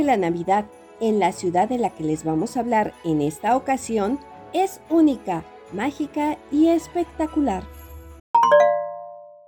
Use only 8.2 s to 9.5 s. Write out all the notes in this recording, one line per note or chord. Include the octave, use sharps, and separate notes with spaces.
A#5
C6
D5
F5